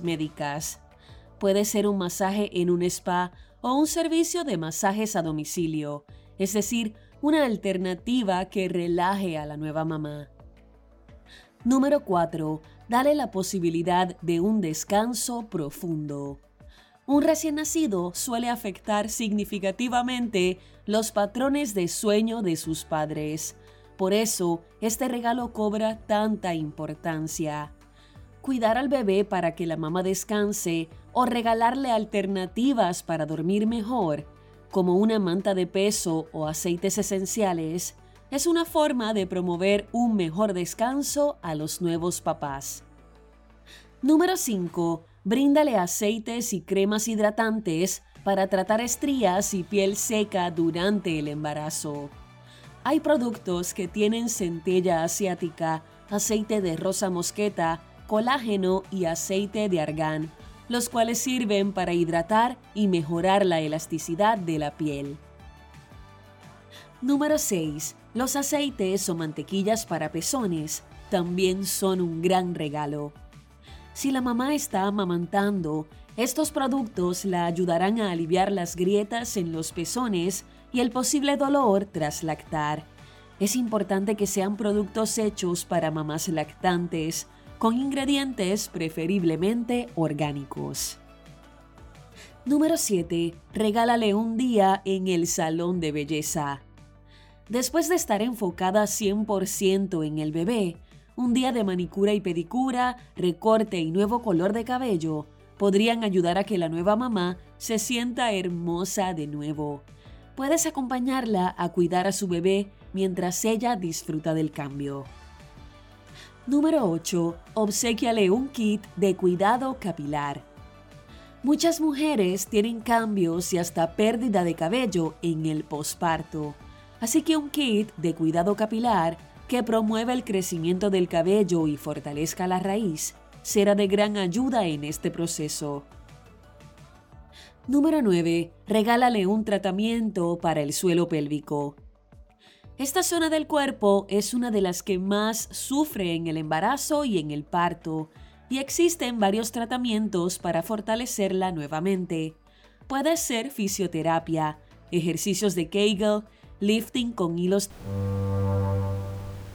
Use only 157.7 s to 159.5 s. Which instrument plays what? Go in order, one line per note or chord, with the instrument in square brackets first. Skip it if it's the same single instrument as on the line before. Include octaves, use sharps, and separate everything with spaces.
[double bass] G2 G3